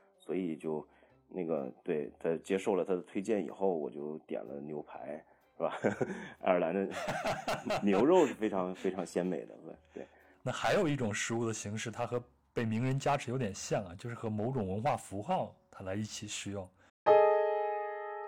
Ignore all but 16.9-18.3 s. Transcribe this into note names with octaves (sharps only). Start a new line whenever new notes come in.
G#4 A4 D#5 G#5